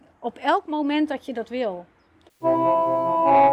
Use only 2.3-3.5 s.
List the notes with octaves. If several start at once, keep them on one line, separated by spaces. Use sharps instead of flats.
C3 E4
F3
C3
F3
C3 C#4